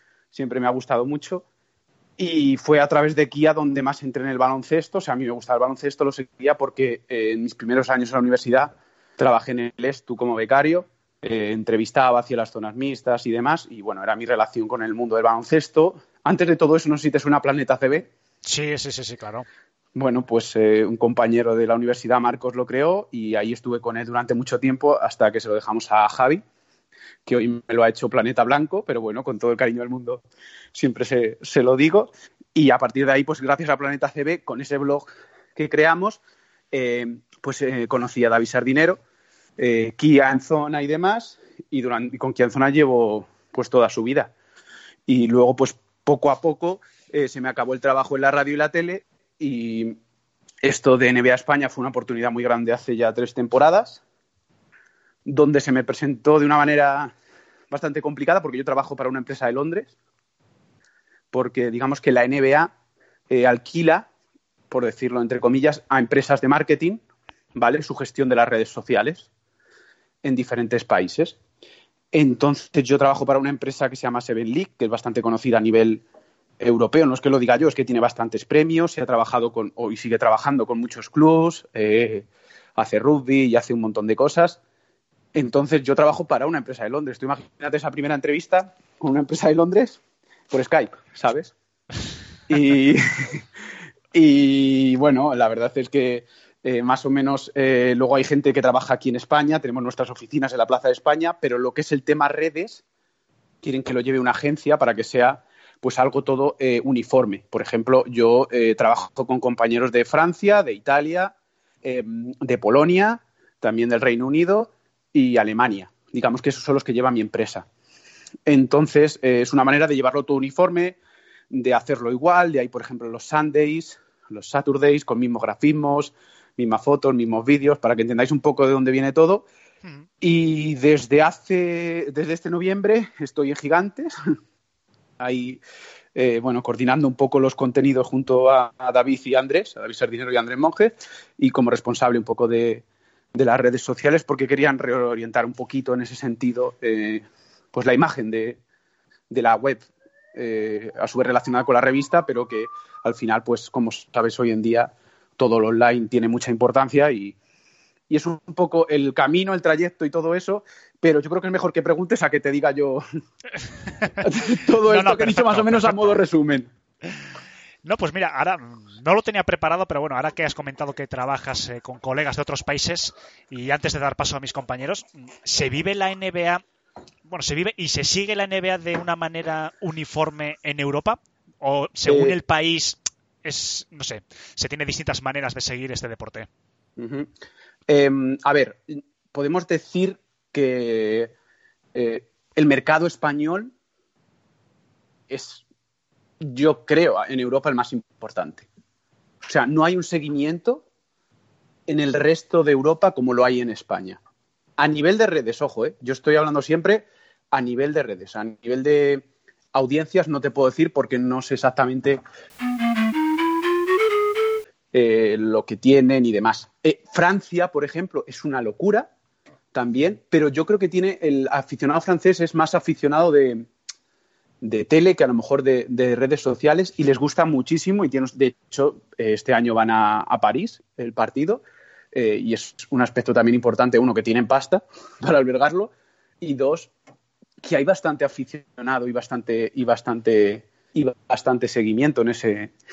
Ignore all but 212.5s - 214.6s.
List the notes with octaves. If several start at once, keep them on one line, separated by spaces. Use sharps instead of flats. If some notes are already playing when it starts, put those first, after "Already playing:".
B3
A#3
A3
D#4
E4
F4
F#4
A4
G#4
A4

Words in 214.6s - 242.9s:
eh, lo que tienen y demás. Eh, Francia, por ejemplo, es una locura también, pero yo creo que tiene el aficionado francés es más aficionado de, de tele que a lo mejor de, de, redes sociales y les gusta muchísimo y tiene, de hecho eh, este año van a, a París el partido y es un aspecto también importante, uno, que tienen pasta para albergarlo y dos, que hay bastante aficionado y bastante, y bastante, y bastante seguimiento en ese,